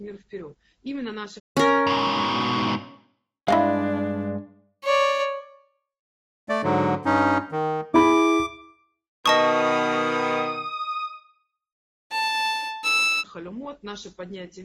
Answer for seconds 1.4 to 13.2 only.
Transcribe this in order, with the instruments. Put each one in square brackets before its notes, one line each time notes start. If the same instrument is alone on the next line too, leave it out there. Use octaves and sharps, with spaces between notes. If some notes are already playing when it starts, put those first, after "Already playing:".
[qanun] C#4 A#4
[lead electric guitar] G#2 B2
[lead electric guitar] G2 G#3 [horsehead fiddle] D4 [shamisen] E4 D#5 F5
[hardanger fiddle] C#5 D5
[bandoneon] A3 D5
G#2 D3 F#3
G2 C#4 D#4
D#3
[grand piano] E4 G#4 B5 [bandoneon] D6
[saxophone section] B2 D#3 [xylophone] D#5 A5 C#6 [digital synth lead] D#6
[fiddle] A5
E6